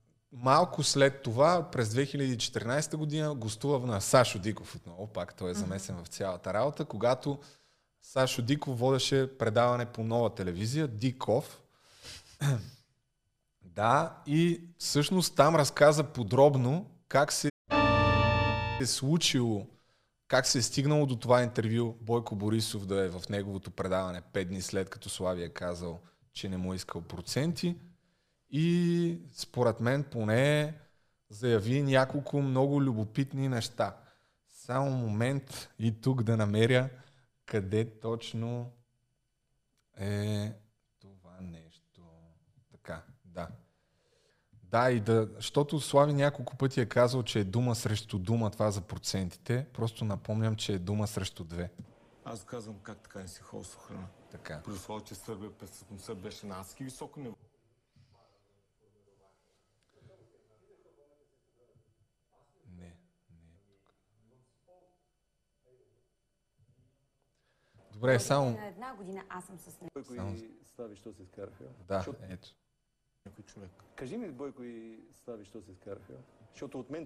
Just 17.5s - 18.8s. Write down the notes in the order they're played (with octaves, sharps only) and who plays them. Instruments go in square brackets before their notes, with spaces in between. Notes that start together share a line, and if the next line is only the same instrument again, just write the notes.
[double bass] A#1 F#2 [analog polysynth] A3 C#4 D4 [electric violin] A#4 A5 [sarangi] D5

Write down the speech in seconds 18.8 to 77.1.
е случило, как се е стигнало до това интервю Бойко Борисов да е в неговото предаване пет дни след като Слави е казал, че не му е искал проценти. И според мен поне заяви няколко много любопитни неща. Само момент и тук да намеря къде точно е това нещо. Така, да. Да, и да, защото Слави няколко пъти е казал, че е дума срещу дума това за процентите. Просто напомням, че е дума срещу две. Аз казвам как така не си ходил с храна. Така. При условие, че Сърбия престъпността беше на адски високо ниво. Не, не. Добре, само... На една година аз съм с него. Само- Слави, що се изкараха? Да, ето. Някой човек. Кажи ми, Бойко и Слави, що се изкараха? Защото от мен